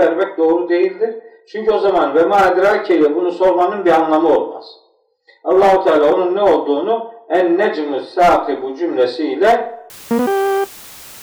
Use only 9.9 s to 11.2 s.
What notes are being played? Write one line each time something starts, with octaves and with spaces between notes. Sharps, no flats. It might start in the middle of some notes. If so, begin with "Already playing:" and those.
A#3
B3
G4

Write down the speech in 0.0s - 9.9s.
vermek doğru değildir. Çünkü o zaman ve ma adrake ile bunu sormanın bir anlamı olmaz. Allahu Teala onun ne olduğunu en necmü bu cümlesiyle